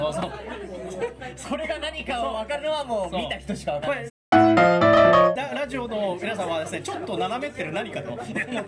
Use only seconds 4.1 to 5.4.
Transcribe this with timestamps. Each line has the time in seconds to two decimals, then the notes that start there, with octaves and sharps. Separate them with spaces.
4.32 A2 E5 F#5
4.57 F3 D#5 F5
4.81 A2 D5 E5
4.93 D#5
4.97 D5 E5
5.05 F3
5.13 C#5 D#5